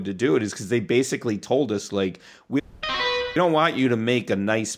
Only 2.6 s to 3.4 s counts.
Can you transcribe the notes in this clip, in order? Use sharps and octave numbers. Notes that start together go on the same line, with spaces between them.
D#5
C4
F#4
B4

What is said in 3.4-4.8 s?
don't want you to make a nice